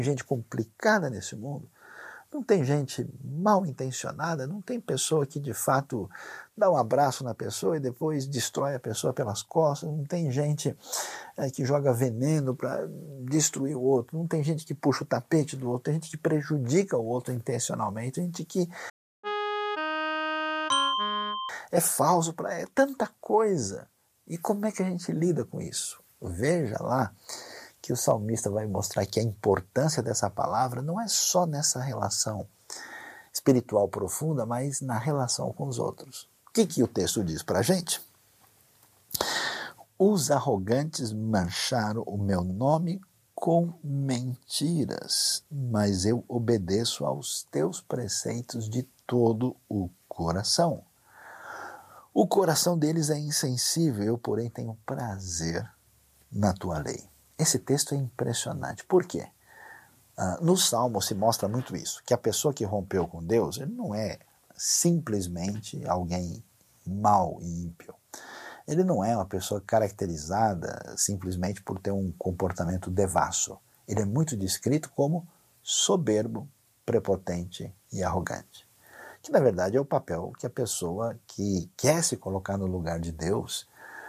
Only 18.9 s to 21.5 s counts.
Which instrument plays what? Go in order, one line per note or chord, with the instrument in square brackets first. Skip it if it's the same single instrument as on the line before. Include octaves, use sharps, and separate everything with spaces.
[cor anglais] G#4
D#4
[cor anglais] C#4 [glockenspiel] C6 G7
[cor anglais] G#3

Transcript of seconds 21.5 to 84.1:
é falso para. É tanta coisa. E como é que a gente lida com isso? Veja lá que o salmista vai mostrar que a importância dessa palavra não é só nessa relação espiritual profunda, mas na relação com os outros. O que, que o texto diz para a gente? Os arrogantes mancharam o meu nome com mentiras, mas eu obedeço aos teus preceitos de todo o coração. O coração deles é insensível, eu, porém, tenho prazer na tua lei. Esse texto é impressionante. Por quê? Uh, no Salmo se mostra muito isso, que a pessoa que rompeu com Deus, ele não é simplesmente alguém mau e ímpio. Ele não é uma pessoa caracterizada simplesmente por ter um comportamento devasso. Ele é muito descrito como soberbo, prepotente e arrogante. Que na verdade é o papel que a pessoa que quer se colocar no lugar de Deus